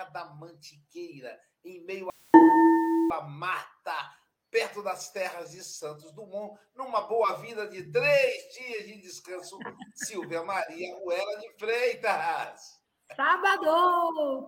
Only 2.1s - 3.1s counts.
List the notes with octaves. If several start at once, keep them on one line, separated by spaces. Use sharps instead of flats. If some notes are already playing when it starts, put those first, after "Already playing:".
E4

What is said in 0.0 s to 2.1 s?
da Mantiqueira, em meio